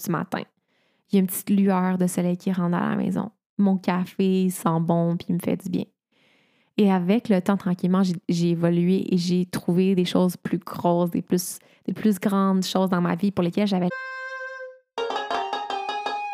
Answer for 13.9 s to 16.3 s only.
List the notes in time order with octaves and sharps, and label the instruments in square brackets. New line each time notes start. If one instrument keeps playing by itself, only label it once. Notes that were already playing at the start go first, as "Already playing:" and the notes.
Already playing: [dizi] C5
[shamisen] A#4 [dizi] C#5
[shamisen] G4
G#4
F4
[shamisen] G4 [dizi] A#5
[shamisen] G#4
[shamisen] G4 [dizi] G#5
[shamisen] G#4
G#4